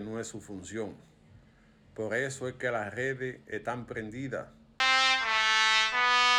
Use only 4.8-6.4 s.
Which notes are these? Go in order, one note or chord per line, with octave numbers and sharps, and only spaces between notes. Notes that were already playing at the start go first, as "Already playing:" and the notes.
Already playing: C4
A3
B3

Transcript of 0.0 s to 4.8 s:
no es su función. Por eso es que las redes están prendidas